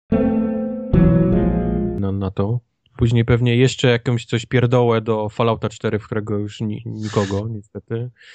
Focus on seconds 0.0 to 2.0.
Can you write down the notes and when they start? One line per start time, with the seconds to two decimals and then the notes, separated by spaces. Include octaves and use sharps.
0.12 A3 B3 C4
0.93 B2 E3 F#3 B3
1.32 A#1 F3 G#3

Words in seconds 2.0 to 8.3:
na, na to. Później pewnie jeszcze jakąś coś pierdołę do Fallouta 4, w którego już ni nikogo, niestety.